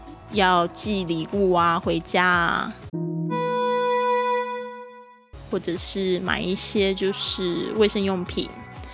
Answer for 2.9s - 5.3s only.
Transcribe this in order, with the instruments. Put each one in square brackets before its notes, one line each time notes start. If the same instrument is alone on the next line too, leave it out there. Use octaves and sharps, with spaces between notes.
[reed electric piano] E3 D#4 F4
[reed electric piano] A3 [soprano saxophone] B4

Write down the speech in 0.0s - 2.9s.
要寄礼物啊，回家啊，